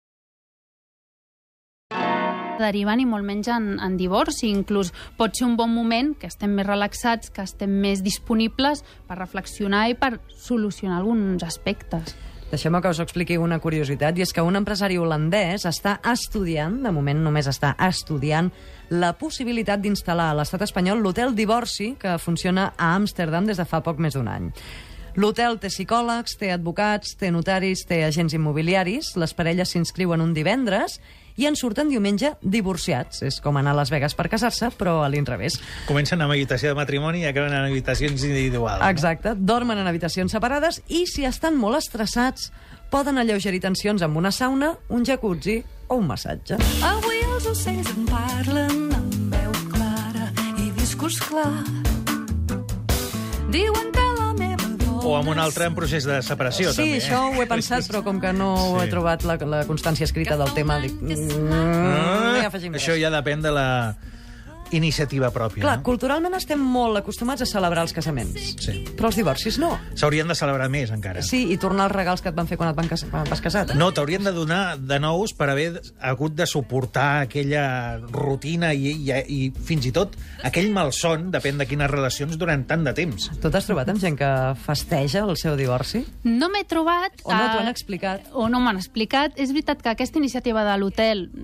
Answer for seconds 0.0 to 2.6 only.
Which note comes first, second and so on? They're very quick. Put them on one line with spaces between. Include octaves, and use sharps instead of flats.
A3 F#3 B3 F4 D#4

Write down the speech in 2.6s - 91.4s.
derivar ni molt menys en, en divorci. Inclús pot ser un bon moment que estem més relaxats, que estem més disponibles per reflexionar i per solucionar alguns aspectes. Deixeu-me que us expliqui una curiositat, i és que un empresari holandès està estudiant, de moment només està estudiant, la possibilitat d'instal·lar a l'estat espanyol l'hotel Divorci, que funciona a Amsterdam des de fa poc més d'un any. L'hotel té psicòlegs, té advocats, té notaris, té agents immobiliaris, les parelles s'inscriuen un divendres i en surten diumenge divorciats. És com anar a Las Vegas per casar-se, però a l'inrevés. Comencen amb habitació de matrimoni i acaben en habitacions individuals. no? Exacte, dormen en habitacions separades i, si estan molt estressats, poden alleugerir tensions amb una sauna, un jacuzzi o un massatge. Avui els ocells em parlen amb veu clara i discurs clar. Diuen O amb un altre en procés de separació, sí, també. això ho he pensat, però com que no sí. he Sí. trobat la, la constància escrita del tema, dic... Mm, Ah, no hi afegim això res. ja depèn de la iniciativa pròpia. Clar, no? culturalment estem molt acostumats a celebrar els casaments, Sí. però els divorcis no. S'haurien de celebrar més, encara. Sí, i tornar els regals que et van fer quan et, van cas quan et vas casar. No, t'haurien de donar de nous per haver hagut de suportar aquella rutina i, i, i fins i tot aquell malson, depèn de quines relacions, durant tant de temps. Tu t'has trobat amb gent que festeja el seu divorci? No m'he trobat... O no t'ho han explicat? O no m'han explicat. És veritat que aquesta iniciativa de l'hotel